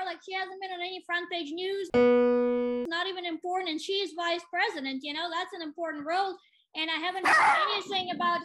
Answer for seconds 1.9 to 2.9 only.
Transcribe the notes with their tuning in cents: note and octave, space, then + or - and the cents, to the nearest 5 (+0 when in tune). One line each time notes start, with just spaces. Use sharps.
B3 -20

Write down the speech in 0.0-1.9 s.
Like she hasn't been on any front page news,